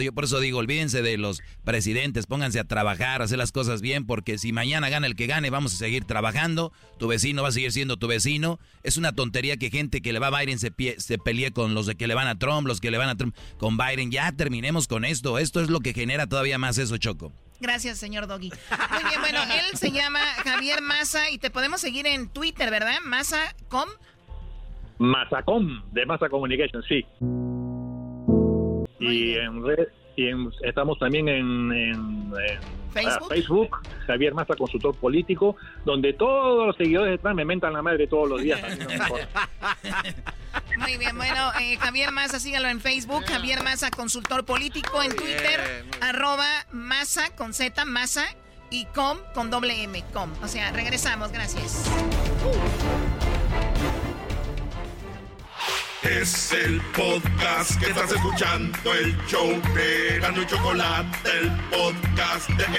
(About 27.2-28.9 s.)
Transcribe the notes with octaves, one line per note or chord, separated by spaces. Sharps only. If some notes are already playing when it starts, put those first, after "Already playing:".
Already playing: B1 B2 B3
E2 B2 A3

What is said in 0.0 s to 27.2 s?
Yo por eso digo, olvídense de los presidentes, pónganse a trabajar, a hacer las cosas bien, porque si mañana gana el que gane, vamos a seguir trabajando. Tu vecino va a seguir siendo tu vecino. Es una tontería que gente que le va a Biden se, pie, se pelee con los de que le van a Trump, los que le van a Trump con Biden. Ya terminemos con esto. Esto es lo que genera todavía más eso, Choco. Gracias, señor Doggy. Muy bien, bueno, él se llama Javier Massa y te podemos seguir en Twitter, ¿verdad? Massa.com. Massacom, de Massa Communication, sí.